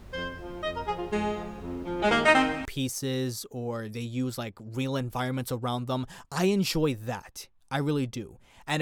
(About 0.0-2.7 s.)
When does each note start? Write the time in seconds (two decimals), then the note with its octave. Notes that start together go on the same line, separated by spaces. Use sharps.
0.13 F2 C5
0.38 F3
0.62 F2 D#5
0.74 A#4
0.86 F3 G#4
0.99 F4
1.11 F2 G#3
1.36 F3
1.61 F2
1.85 F3
2.02 G#3
2.09 D#2 A#3
2.26 D#4
2.34 D#3 C4